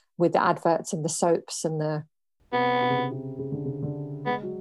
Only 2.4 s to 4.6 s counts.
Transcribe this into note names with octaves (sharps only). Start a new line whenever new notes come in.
C3 B3
C3
C#3
C3
C3
C#3
D3
C#3
D3
G#3 B3
F#3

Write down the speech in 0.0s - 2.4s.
with the adverts and the soaps and the